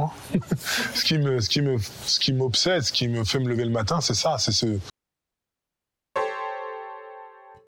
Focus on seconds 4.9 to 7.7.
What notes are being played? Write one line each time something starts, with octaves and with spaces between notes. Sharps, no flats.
G4 A4 C5 C#5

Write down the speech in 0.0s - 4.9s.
hein. ce qui me, ce qui me, ce qui m'obsède, ce qui me fait me lever le matin, c'est ça, c'est ce,